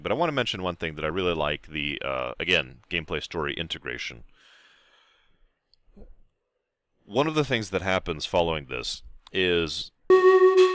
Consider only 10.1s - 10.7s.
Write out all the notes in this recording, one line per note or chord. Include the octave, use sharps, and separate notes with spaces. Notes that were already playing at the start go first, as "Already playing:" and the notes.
Already playing: F#4
F#4